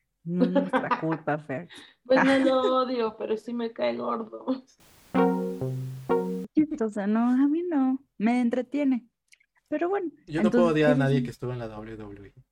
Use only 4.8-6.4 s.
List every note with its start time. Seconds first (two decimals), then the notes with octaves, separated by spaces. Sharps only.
5.14 F#3 C4 F#4 A#4
5.61 C3
6.09 F#3 C4 F#4 A#4